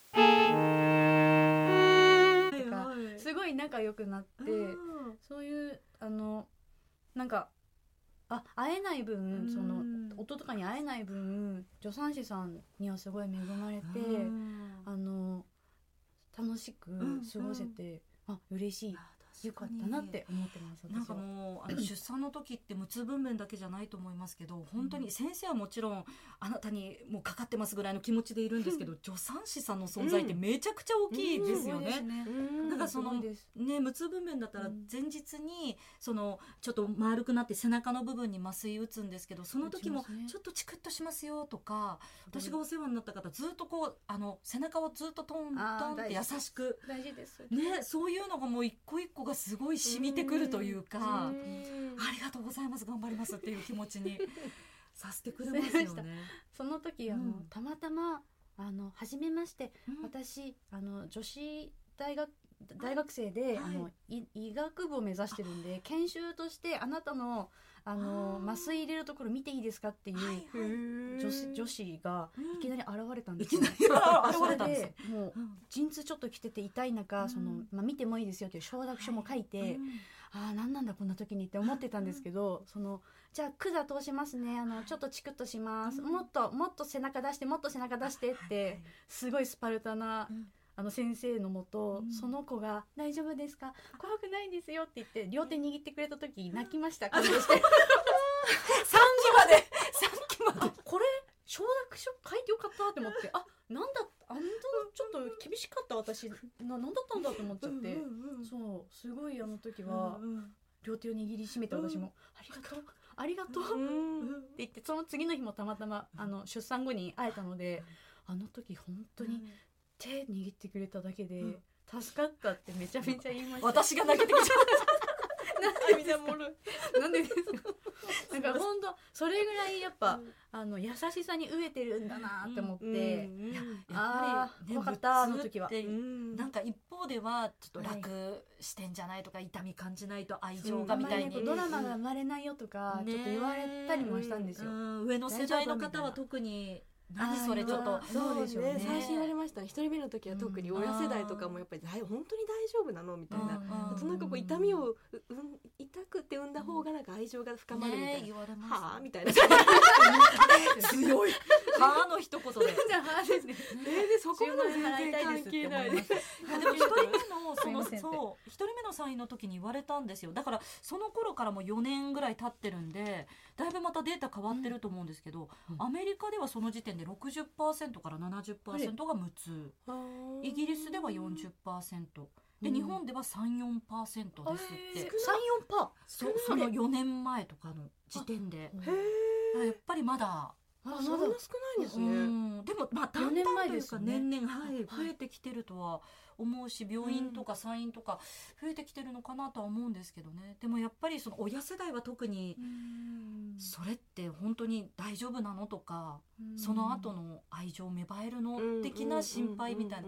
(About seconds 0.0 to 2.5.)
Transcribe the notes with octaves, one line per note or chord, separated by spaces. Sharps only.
A#3 G#4 A4
D#3
F#4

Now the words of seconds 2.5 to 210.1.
とか、はいすごい仲良くなって、うん。そういうあのなんかあ会えない分そのうん夫とかに会えない分助産師さんにはすごい恵まれて、うん。あの楽しく過ごせて、あ嬉しいよかったなって思ってますなんか。もうあの出産の時って無痛分娩だけじゃないと思いますけど本当に先生はもちろんあなたにもうかかってますぐらいの気持ちでいるんですけど 助産師さんの存在ってめちゃくちゃ大きいですよね。うんなんかそのね、無痛分娩だったら前日にそのちょっと丸くなって背中の部分に麻酔打つんですけどその時も打ちょっとチクッとしますよとか私がお世話になった方ずっとこうあの背中をずっとトントンって優しく大事です。ねそういうのがもう一個一個がすごい染みてくるというかうん。ありがとうございます頑張りますっていう気持ちに。させてくれますよね。その時あの、うん。たまたまあの初めまして、うん。私あの女子大学大学生で、はい。あのい医学部を目指してるんで研修としてあなたのあの麻酔入れるところ見ていいですかっていう、はい女子女子がうん。いきなり現れたんですいきなり。現れですそれでもううん。陣痛ちょっと来てて痛い中、うん。そのまあ、見てもいいですよという承諾書も書いて、うん。ああ何なんだこんな時にって思ってたんですけど、そのじゃあ管通しますね。あのちょっとチクッとします、うん。もっともっと背中出してもっと背中出してって、すごいスパルタな、うんあの先生のもと、うん。その子が「大丈夫ですか？怖くないですよ」って言って両手握ってくれた時泣きました感動して。三期まで。三期まで。あこれ承諾書書いてよかったって思って。あなんだあんたちょっと厳しかった私。な何だったんだと思っちゃって、そう。すごいあの時は、両手を握りしめて私も「ありがとう。ありがとう」って言ってその次の日もたまたまあの出産後に会えたのであの時本当に手握ってくれただけで助かったってめちゃめちゃ言いました。私が泣けてきちゃ涙もろい。なんで。なんか本当それぐらいやっぱ、あの優しさに飢えてるんだなって思って、うんうやっぱりね怖かったあの時は。なんか一方ではちょっと楽してんじゃないとか痛み感じないと愛情がみたいに。ドラマが生まれないよとか、ちょっと言われたりもしたんですよ。うん。上の世代の方は特に何それちょっとそうでしょうね。最初言われました。ね一人目の時は特に親世代とかもやっぱり大本当に大丈夫なの？みたいな、うとなんかこう痛みをううん痛くて産んだ方がなんか愛情が深まるみたいな、ね言われます。はあ？みたいな。強い。歯の一言で。じゃあですね。えーでそこまで10万円払い全然関係ないでも 一人目のその そう一人目のサインの時に言われたんですよ。だからその頃からも4年ぐらい経ってるんでだいぶまたデータ変わってると思うんですけど、アメリカではその時点で60%から70%が無痛。イギリスでは40% で、日本では34%ですって、三四パそその4年前とかの時点で。やっぱりまだ。ー。あそんな少ないんですね、うん。でもまあだんだん四年前というか年々、はい、増えてきてるとは思うし病院とか産院とか増えてきてるのかなとは思うんですけどね。でもやっぱりその親世代は特にそれって本当に大丈夫なのとかその後の愛情芽生えるの的な心配みたいな。